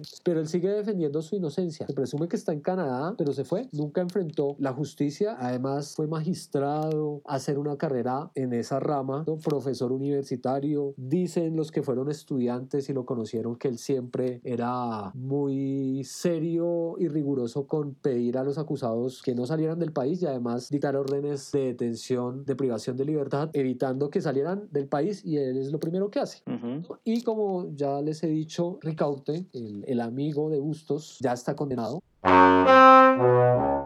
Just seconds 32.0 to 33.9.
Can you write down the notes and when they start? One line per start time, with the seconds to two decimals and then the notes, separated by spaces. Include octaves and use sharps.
32.24 F#2
32.64 C4
33.17 B2
33.55 C#2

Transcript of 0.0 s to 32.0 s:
pero él sigue defendiendo su inocencia. Se presume que está en Canadá, pero se fue, nunca enfrentó la justicia, además fue magistrado, a hacer una carrera en esa rama, ¿no? profesor universitario, dicen los que fueron estudiantes y lo conocieron que él siempre era muy serio y riguroso con pedir a los acusados que no salieran del país y además dictar órdenes de detención, de privación de libertad, evitando que salieran del país y él es lo primero que hace. Uh -huh. Y como ya les he dicho, Ricaute, el, el, amigo de Bustos, ya está condenado.